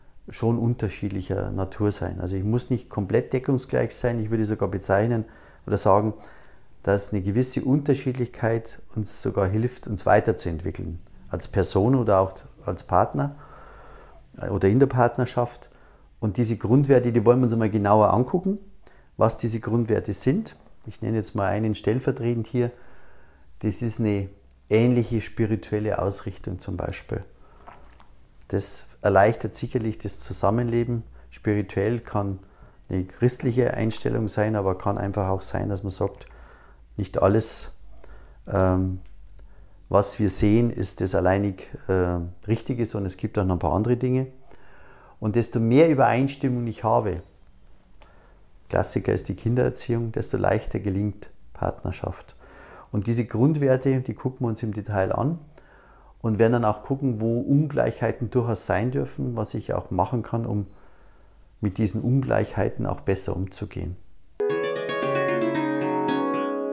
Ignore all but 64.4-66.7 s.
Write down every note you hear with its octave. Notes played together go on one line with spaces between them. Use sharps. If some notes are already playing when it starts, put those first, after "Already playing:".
Already playing: B3 G#4
E3 C#5
D5
G#3 D#5
C#5
C#3 G4
F#4
A#3 F4
E4
C#3 D#4
F#3
B3 C#4
G#3